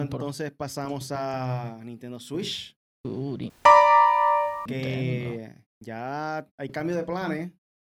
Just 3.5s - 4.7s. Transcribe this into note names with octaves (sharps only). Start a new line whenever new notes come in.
D5 A#5 B5 D6